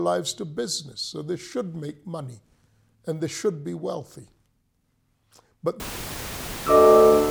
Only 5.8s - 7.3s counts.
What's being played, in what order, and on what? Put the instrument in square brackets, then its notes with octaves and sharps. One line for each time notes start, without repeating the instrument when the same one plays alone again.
[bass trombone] D2 [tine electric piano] D#5 D6 E6